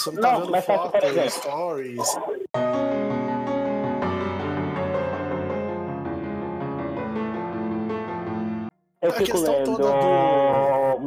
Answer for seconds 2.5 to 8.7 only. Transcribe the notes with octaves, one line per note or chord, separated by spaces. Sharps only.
B2 D#5
C#4
G#3
B2
B2
C#4
G#3
B2
F#2 D5
G3
D3
F#2
F#2 C#5
G3 C5
D3 C5
F#2 C5
G#3 C5
F3
C#3
E2
G#3
F3
C#3
E2
A2 B4
A3
F3
A2
A2
A3
F3
A2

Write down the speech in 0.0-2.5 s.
Você não tá não, vendo fotos, stories.